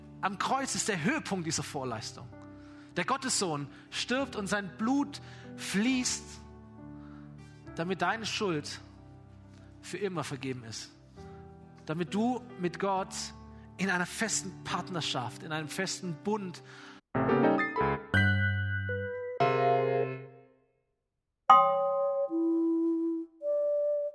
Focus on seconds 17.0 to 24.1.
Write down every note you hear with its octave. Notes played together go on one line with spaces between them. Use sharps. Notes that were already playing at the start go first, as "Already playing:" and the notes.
A1 C3 A3
C#3 A#3 B3 G4 A4 A#4
G3 C#4 D#4 A4 D#5 G5
D#6 A6 C7
C#2 G#4 A4 B5
G2 F#6 G6 B6
B4
C3 G#4 A#4 C5 F5
C#5 G5 C6 D#6
E4
D5